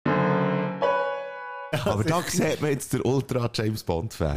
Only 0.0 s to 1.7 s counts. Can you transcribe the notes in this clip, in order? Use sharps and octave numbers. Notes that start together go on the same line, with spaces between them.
F#1 F#2 D3
B4 C#5 G#5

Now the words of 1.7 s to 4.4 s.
Ja, Aber da sieht man jetzt der Ultra James Bond Fan.